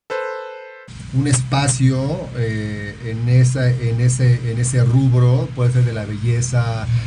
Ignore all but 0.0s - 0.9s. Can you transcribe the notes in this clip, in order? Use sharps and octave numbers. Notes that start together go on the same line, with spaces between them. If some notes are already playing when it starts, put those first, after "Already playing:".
A4 B4 C5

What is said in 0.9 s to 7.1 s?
un espacio eh, en esa en ese en ese rubro puede ser de la belleza